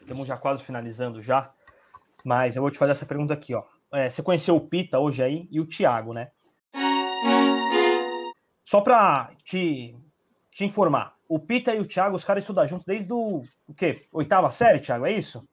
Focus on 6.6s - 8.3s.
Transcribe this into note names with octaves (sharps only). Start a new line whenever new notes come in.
C#4 F#4 A#5
A#3 C#4 F#4
B3 F4 G#4